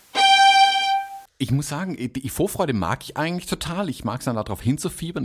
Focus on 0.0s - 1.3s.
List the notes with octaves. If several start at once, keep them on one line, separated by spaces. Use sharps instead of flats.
G5